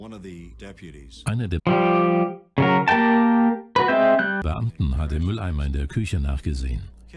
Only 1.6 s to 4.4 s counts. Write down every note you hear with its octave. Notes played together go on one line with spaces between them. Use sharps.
F3 G3 G4
C#3 F#3 A#4
A#3 G4 A#4 G5 A5
F#4 B4
G#3 C4 E5 G6
G3 F#6 G6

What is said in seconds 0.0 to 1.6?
Einer der